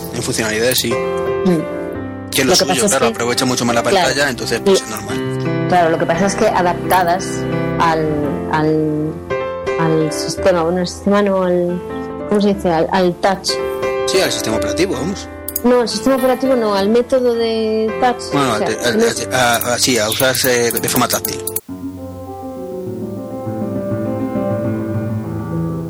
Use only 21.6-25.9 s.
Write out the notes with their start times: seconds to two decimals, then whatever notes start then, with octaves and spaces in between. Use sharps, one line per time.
21.69 F#2
21.82 F#2
21.97 C4
22.12 C4
22.27 G4
22.42 C4
22.56 F#3
22.72 F#3
22.86 A2
23.02 G3
23.17 C4
23.31 C4
23.46 A2
23.61 G3
23.76 G3
23.91 A2
24.05 C4
24.20 C4
24.35 G3
24.50 A2
24.64 A2
24.80 G3
24.94 A2
25.09 A2
25.24 E2
25.39 E2
25.53 E3
25.67 C3